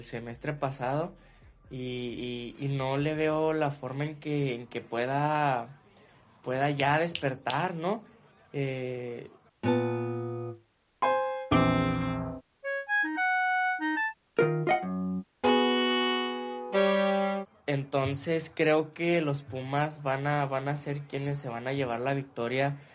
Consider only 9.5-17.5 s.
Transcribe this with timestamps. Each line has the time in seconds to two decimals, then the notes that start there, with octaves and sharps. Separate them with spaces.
9.63 A#2 B3 A5
11.02 C5 G#5 C6
11.51 A#1 E2 C4 D6
12.64 C#5
12.88 G#5
13.04 D#4
13.17 F#5
13.80 D#4
13.97 A5
14.39 D#3 F4 A#4
14.67 F4 D#5 F#5
14.83 F#2
15.44 B3 F#4 G#4
16.73 G3 G4 C#5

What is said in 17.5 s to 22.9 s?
entonces creo que los Pumas van a, van a ser quienes se van a llevar la victoria,